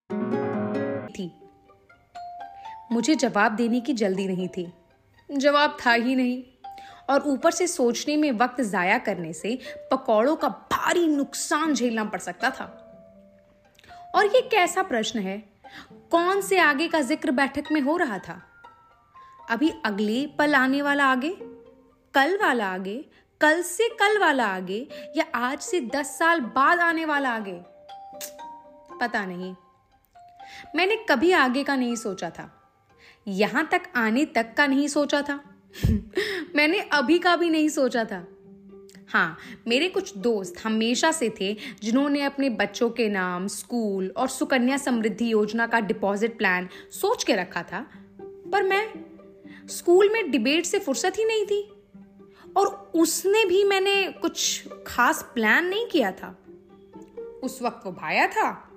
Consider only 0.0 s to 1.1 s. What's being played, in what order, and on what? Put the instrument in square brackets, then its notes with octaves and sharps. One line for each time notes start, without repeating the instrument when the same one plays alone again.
[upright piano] F#3 [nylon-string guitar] G#3
[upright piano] B2
[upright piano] B2 [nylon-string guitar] C#4 G#4
[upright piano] A2
[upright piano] G#2 [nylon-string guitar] G#3
[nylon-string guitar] C#4 G#4